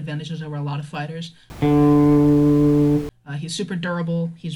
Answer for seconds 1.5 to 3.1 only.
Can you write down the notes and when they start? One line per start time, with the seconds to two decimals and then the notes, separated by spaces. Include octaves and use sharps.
1.62 D3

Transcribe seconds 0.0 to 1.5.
advantages over a lot of fighters.